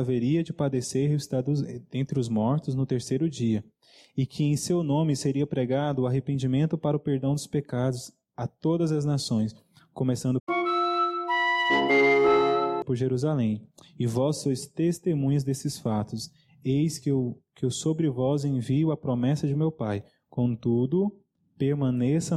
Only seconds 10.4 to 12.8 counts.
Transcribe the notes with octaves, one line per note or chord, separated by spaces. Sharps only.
F4 C#6
E6
B5
C#2 F4 A4
C#3 C7
F3 G#4 A5 E6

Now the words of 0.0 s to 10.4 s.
haveria de padecer e estar entre os mortos no terceiro dia, e que em seu nome seria pregado o arrependimento para o perdão dos pecados a todas as nações, começando